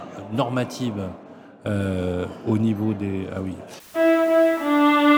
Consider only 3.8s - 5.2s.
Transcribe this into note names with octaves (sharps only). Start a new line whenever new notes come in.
E4
E4
D4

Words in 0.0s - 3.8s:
normatives euh, au niveau des, ah oui,